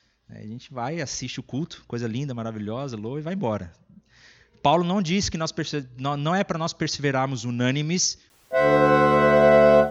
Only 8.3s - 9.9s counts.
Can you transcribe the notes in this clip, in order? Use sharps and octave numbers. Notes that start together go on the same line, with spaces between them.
D2 C5 E5 F#5